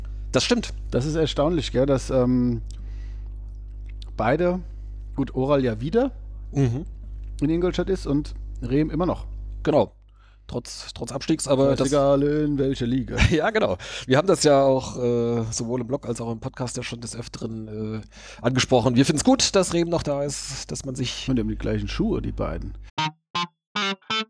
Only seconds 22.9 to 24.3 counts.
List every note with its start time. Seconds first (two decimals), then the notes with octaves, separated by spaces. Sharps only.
22.98 D#3
23.35 F3
23.76 G#3
23.82 G3
24.10 A3